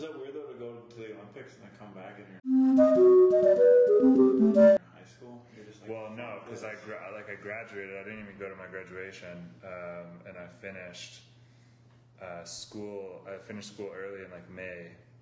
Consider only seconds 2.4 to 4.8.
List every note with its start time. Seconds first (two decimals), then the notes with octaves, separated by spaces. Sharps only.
2.45 C4
2.78 D#5
2.97 F#4
3.32 D#5
3.44 D5
3.58 B4
3.88 G#4
4.01 C4
4.17 G4
4.39 A3
4.55 D5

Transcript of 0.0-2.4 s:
Is that weird though to go to the Olympics and then come back and you're